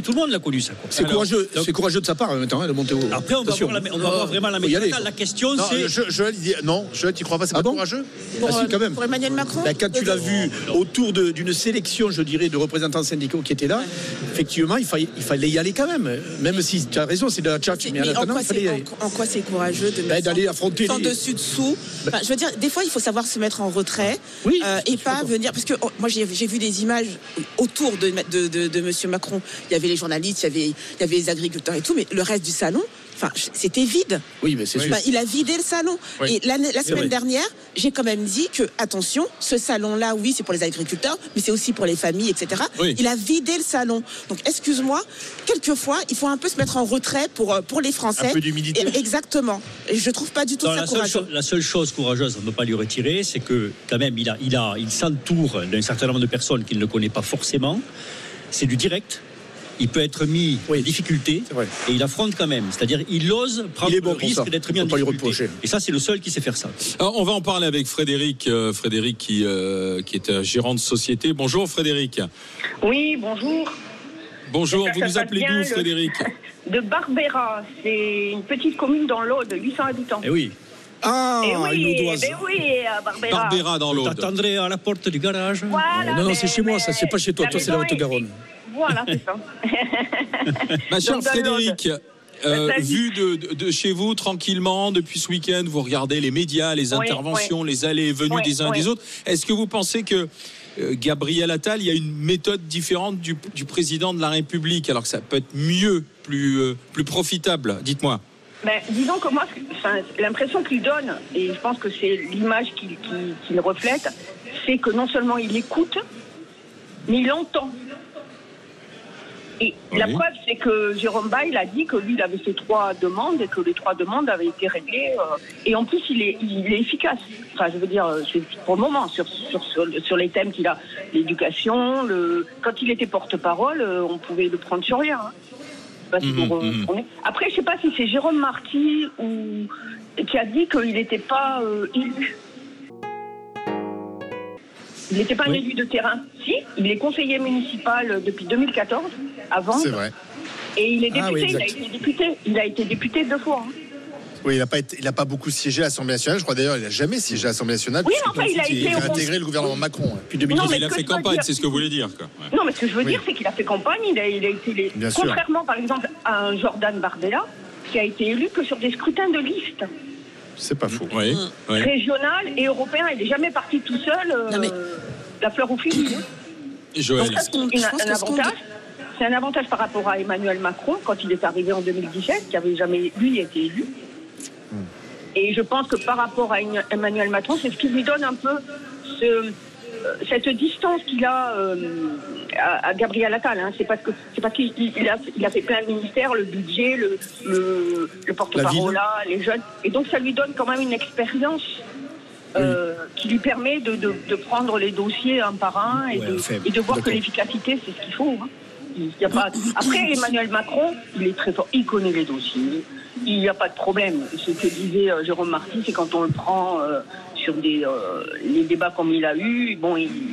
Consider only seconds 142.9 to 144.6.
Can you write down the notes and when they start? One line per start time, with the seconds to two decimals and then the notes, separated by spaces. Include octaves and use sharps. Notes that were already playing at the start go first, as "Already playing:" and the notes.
Already playing: A#2 F#3
143.03 G#4
143.56 G#4
143.67 G#2 F#3 A#4
144.21 C#5
144.31 B4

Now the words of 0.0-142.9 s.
Tout le monde l'a connu, ça. quoi. C'est Alors, courageux, donc, c'est courageux de sa part, même temps, hein, de monter au. Après, on va, voir, la- on va voir vraiment la méthode. La question, Non, c'est. Jo- Joël, il dit non. Joël, tu crois pas C'est Ah pas bon courageux Pour, Ah si, euh, quand même. pour Emmanuel Macron quand tu l'as vu autour de- d'une sélection, je dirais, de représentants syndicaux qui étaient là, effectivement, il fallait, il fallait y aller quand même. Même si tu as raison, c'est de la tchatch, mais en mais en attendant, quoi, fallait c'est, courageux de mettre d'aller affronter sans les- Ben dessus dessous Enfin, Je veux dire, des fois, il faut savoir se mettre en retrait Oui, euh, et pas venir. Parce que oh, moi, j'ai, vu des images autour de, de, de, de Monsieur Macron. Il y avait les journalistes, il y avait, il y avait les agriculteurs et tout, mais le reste du salon, enfin, c'était vide. Oui, mais c'est sûr. Enfin, il a vidé le salon. Oui. Et la semaine dernière, j'ai quand même dit que, attention, ce salon-là, oui, c'est pour les agriculteurs, mais c'est aussi pour les familles, etc. Oui. Il a vidé le salon. Donc, excuse-moi, quelquefois, il faut un peu se mettre en retrait pour, euh, pour les Français. Un peu d'humilité. Et- Exactement. Et je trouve pas du tout Non, ça la, seule courageux. chose, la seule chose courageuse, on ne peut pas lui retirer, c'est que quand même, il, a, il, a, il s'entoure d'un certain nombre de personnes qu'il ne connaît pas forcément. C'est du direct. Il peut être mis Oui. en difficulté et il affronte quand même. C'est-à-dire, il ose prendre Il est bon le risque d'être mis en difficulté. Et ça, c'est le seul qui sait faire ça. Alors, on va en parler avec Frédéric, euh, Frédéric qui, euh, qui est euh, gérant de société. Bonjour Frédéric. Oui, bonjour. Bonjour, Ça vous nous appelez d'où le- Frédéric De Barbera, c'est une petite commune dans l'Aude, 800 habitants. Eh oui. Ah, Eh une oui, ben oui, Barbera. Barbera dans Je l'Aude. t'attendrai à la porte du garage. Voilà, Non, non, c'est chez moi, ça, c'est pas chez toi. Toi, c'est la est- Haute-Garonne. Voilà, c'est ça. Ma chère Frédéric, euh, Vas-y. vu de, de- de chez vous tranquillement depuis ce week-end, vous regardez les médias, les Oui, interventions, les allées et venues Oui, des uns et des autres. Est-ce que vous pensez que euh, Gabriel Attal, il y a une méthode différente du, du président de la République, alors que ça peut être mieux, plus, euh, plus profitable Dites-moi? Ben, disons que moi, enfin, l'impression qu'il donne, et je pense que c'est l'image qu'il reflète, c'est que non seulement il écoute, mais il entend. Et la preuve, c'est que Jérôme Bail a dit que lui, il avait fait trois demandes et que les trois demandes avaient été réglées. euh, et en plus, il est, il est efficace. Enfin, je veux dire, euh, c'est pour le moment, sur, sur, sur, les thèmes qu'il a, l'éducation, le, quand il était porte-parole, euh, on pouvait le prendre sur rien. hein. Parce on est- Après, je sais pas si c'est Jérôme Marty ou qui a dit qu'il n'était pas euh, élu.